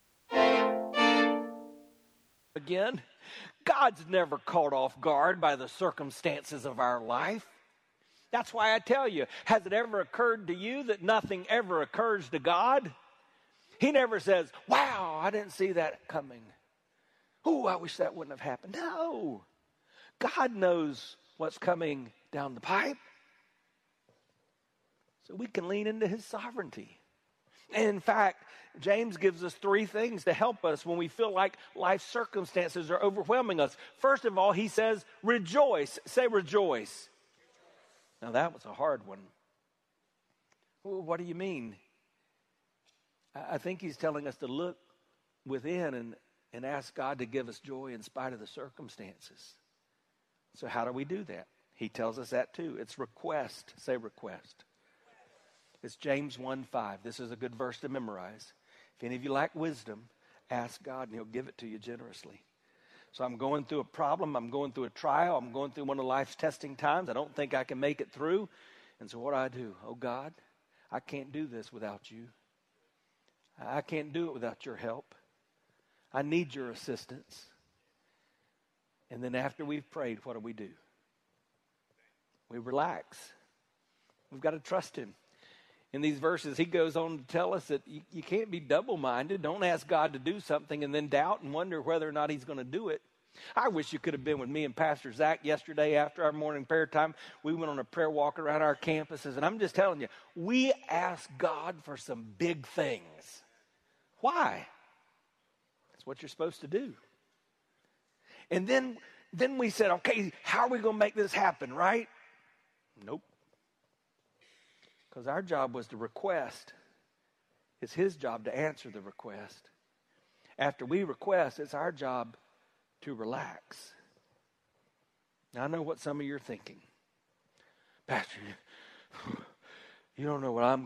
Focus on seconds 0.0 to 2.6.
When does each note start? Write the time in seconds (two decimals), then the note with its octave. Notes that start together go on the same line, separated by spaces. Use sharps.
0.32 A3 C4 F4 A#4
0.95 A#3 D4 A4 D5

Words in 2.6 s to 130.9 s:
again. God's never caught off guard by the circumstances of our life. That's why I tell you, has it ever occurred to you that nothing ever occurs to God? He never says, Wow, I didn't see that coming. Oh, I wish that wouldn't have happened. No. God knows what's coming down the pipe. So we can lean into his sovereignty. And in fact, James gives us three things to help us when we feel like life circumstances are overwhelming us. First of all, he says, rejoice. Say rejoice. Now, that was a hard one. Well, what do you mean? I think he's telling us to look within and and ask God to give us joy in spite of the circumstances. So, how do we do that? He tells us that too. It's request. Say request. It's James 1 5. This is a good verse to memorize. If any of you lack wisdom, ask God and He'll give it to you generously. So I'm going through a problem. I'm going through a trial. I'm going through one of life's testing times. I don't think I can make it through. And so what do I do? Oh, God, I can't do this without you. I can't do it without your help. I need your assistance. And then after we've prayed, what do we do? We relax. We've got to trust Him. In these verses, He goes on to tell us that you, you can't be double minded. Don't ask God to do something and then doubt and wonder whether or not He's going to do it. I wish you could have been with me and Pastor Zach yesterday after our morning prayer time. We went on a prayer walk around our campuses, and I'm just telling you, we asked God for some big things. Why? That's what you're supposed to do. And then, then we said, okay, how are we going to make this happen, right? Nope. Because our job was to request. It's his job to answer the request. After we request, it's our job to relax. Now, I know what some of you are thinking. Pastor, you don't know what I'm